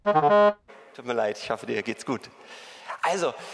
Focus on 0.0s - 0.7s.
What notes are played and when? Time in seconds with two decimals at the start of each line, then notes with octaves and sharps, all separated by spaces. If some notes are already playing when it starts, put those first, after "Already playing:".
0.06 G#3
0.14 D#3
0.21 D3
0.29 G#3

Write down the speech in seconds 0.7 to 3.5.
Tut mir leid, ich hoffe, dir geht's gut. Also,